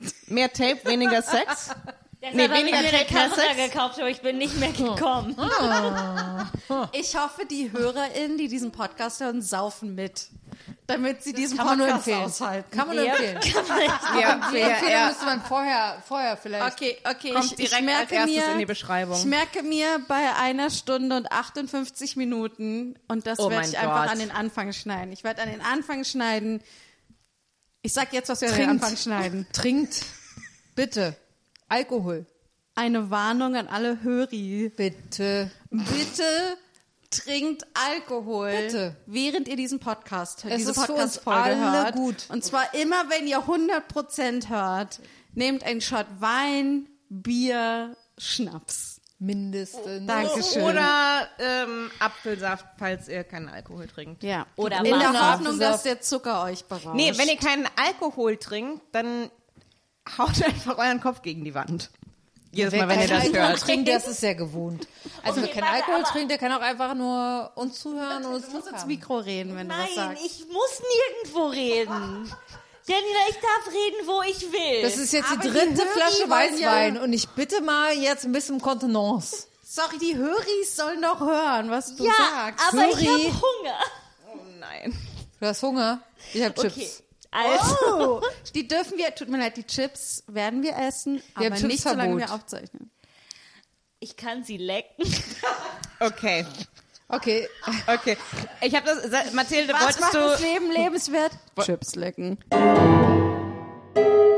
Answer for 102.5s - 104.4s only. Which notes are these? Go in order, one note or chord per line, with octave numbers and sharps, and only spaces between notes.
G#3 D4 G4 G#4 C5 F5
G2 A#2 D3 E3 B3 E4
F#4
G#4 E5 G5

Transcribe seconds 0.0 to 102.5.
Mehr Tape, weniger Sex? Deshalb Nee, habe ich weniger mir eine Kamera gekauft, aber ich bin nicht mehr gekommen. Ich hoffe, die HörerInnen, die diesen Podcast hören, saufen mit, damit sie diesen Kann man nur Podcast empfehlen. aushalten. Kann man nur Ja. empfehlen. Ja, Die Empfehlung müsste man vorher, vorher vielleicht. Okay, okay, Kommt ich, ich direkt als merke erstes mir, in die Beschreibung. Ich merke mir bei einer Stunde und 58 Minuten und das Oh werde ich einfach Gott. an den Anfang schneiden. Ich werde an den Anfang schneiden. Ich sag jetzt, was wir an den Trinkt. Anfang schneiden. Trinkt. Bitte. Alkohol. Eine Warnung an alle Höri. Bitte. Bitte trinkt Alkohol, Bitte. während ihr diesen Podcast hört, Es diese ist für uns Podcast-Folge hört. gut. Und zwar immer, wenn ihr 100% hört, nehmt einen Shot Wein, Bier, Schnaps. Mindestens. Dankeschön. Oder ähm, Apfelsaft, falls ihr keinen Alkohol trinkt. Ja. Oder in der. Hoffnung, dass der Zucker euch berauscht. Nee, wenn ihr keinen Alkohol trinkt, dann haut einfach euren Kopf gegen die Wand. Jedes Mal, wenn ihr das Alkohol hört. trinkt, das ist ja gewohnt. Also wer Okay, keinen warte, Alkohol aber- trinkt, der kann auch einfach nur uns zuhören und uns du musst ins. Mikro reden, wenn du was Nein, sagst. ich muss nirgendwo reden. Janina, ich darf reden, wo ich will. Das ist jetzt Aber die die dritte Höri Flasche Weißwein ja- und ich bitte mal jetzt ein bisschen Kontenance. Sorry, die Höris sollen doch hören, was du ja, sagst. aber ich Sorry. habe Hunger. Oh nein. Du hast Hunger? Ich habe Okay. Also, Oh, die dürfen wir, tut mir leid, die Chips werden wir essen, Wir aber nicht solange Chipsverbot. wir aufzeichnen. ich kann sie lecken. Okay. Okay. Okay. Ich habe das, Mathilde, Was wolltest macht das du, Leben lebenswert? Chips lecken.